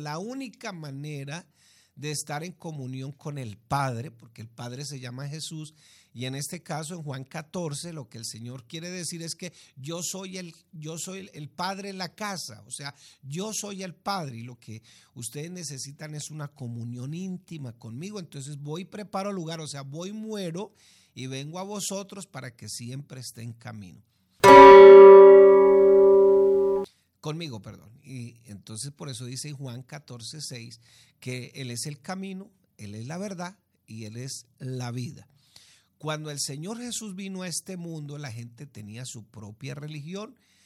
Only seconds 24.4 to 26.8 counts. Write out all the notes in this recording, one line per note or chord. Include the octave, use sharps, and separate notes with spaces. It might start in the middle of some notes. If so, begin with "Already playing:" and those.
G3 C#4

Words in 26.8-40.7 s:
conmigo, perdón. Y entonces por eso dice Juan 14, 6, que Él es el camino, Él es la verdad y Él es la vida. Cuando el Señor Jesús vino a este mundo, la gente tenía su propia religión,